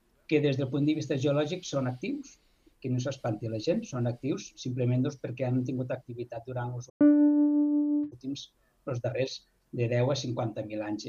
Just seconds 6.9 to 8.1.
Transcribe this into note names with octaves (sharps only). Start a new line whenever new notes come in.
D4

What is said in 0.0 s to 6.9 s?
que des del punt de vista geològic són actius, que no s'espanti la gent, són actius simplement doncs, perquè han tingut activitat durant els